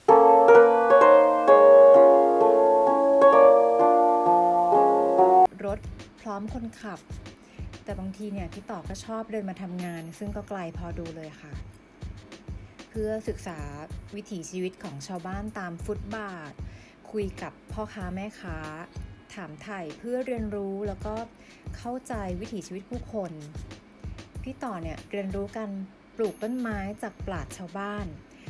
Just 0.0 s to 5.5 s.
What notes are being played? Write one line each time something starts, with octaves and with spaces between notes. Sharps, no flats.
A#3 C#4 A4
A#4
A#3 B4
C#5
D#4 C5
G#3 C#5
C#4 F4
A3
C#4 E4
C#5
A#3 D5
D4 F4
F3
G#3 C#4
F#3